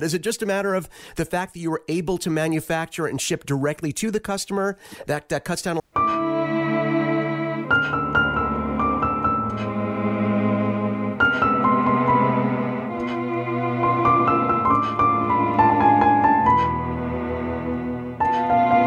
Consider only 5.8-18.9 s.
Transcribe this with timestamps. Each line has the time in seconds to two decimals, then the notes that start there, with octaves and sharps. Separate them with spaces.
5.96 D3 A3 E4 D6
7.70 D2 D3 G#3 C4 F6
7.93 E6
8.15 F6
8.36 E6
8.79 D6
9.02 E6
9.24 E6
9.45 A2 G#3 C4
11.20 C3 G#3 B3 F6
11.42 E6
11.64 C6
11.86 C6
12.07 B5
12.95 B2 B3 F4
13.83 C6
14.05 D6
14.27 E6
14.49 E6
14.65 C6
14.70 A2 G#3 D4 F4 D6
14.99 D6
15.30 B5
15.59 A5
15.70 A5
15.80 G#5
16.01 G#5
16.24 A5
16.46 E2 B2 B3 B5
18.20 B2 B3 F4 A5
18.50 F5
18.71 F5